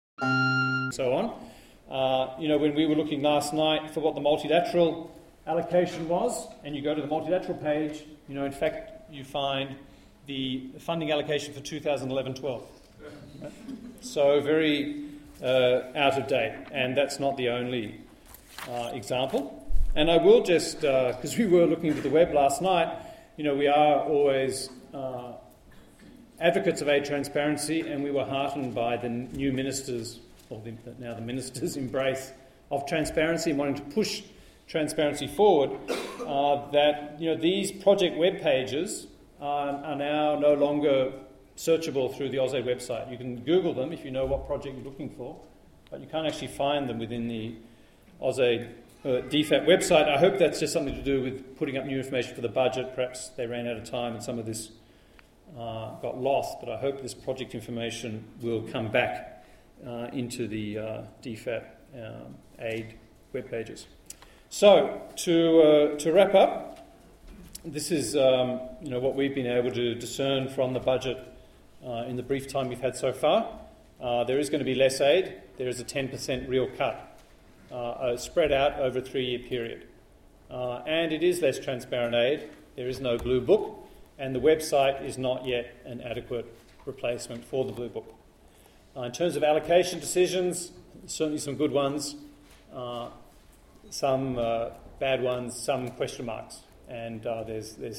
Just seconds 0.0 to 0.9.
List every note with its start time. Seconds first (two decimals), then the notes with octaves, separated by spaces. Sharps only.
0.22 C3 F6